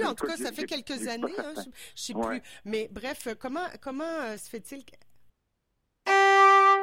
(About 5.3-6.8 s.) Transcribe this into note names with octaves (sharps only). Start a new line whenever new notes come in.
G4
D6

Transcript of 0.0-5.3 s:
En tout cas, ça fait quelques années. Hein, je, je sais Ouais. plus. Mais bref, euh, comment comment se fait-il que-